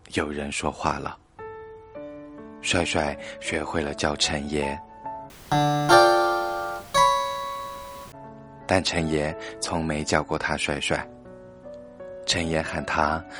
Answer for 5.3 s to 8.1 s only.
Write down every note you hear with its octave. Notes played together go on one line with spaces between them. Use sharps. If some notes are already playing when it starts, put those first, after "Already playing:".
D3
F4 A4 C5 D5 G5
C#5 B5